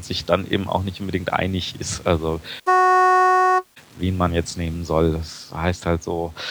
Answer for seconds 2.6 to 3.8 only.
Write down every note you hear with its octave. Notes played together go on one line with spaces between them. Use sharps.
F#4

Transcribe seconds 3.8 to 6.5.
wen man jetzt nehmen soll. Das heißt halt so,